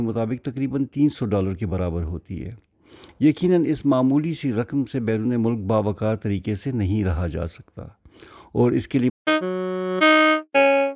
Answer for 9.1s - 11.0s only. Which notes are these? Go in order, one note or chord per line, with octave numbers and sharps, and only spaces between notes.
D#4
F#3
D#4
C#4